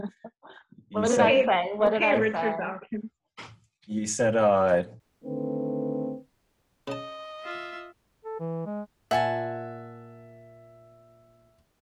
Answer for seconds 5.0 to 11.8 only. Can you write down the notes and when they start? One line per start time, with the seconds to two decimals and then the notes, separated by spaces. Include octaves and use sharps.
5.24 D3 D#3 A3 C4 B4
6.88 C#3 D#5 A5
7.44 F4 E5
8.25 A4
8.39 E3
8.66 G#3
9.11 A#2 E5 F#5 G#5 A5